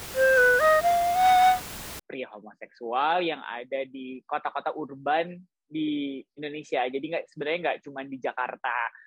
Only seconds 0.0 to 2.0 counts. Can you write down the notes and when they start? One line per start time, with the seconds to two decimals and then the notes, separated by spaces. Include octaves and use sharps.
0.15 C5
0.37 B4
0.60 D#5
0.83 F5
1.15 F#5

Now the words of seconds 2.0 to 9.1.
pria homoseksual yang ada di kota-kota urban di Indonesia. Jadi nggak sebenarnya nggak cuma di Jakarta,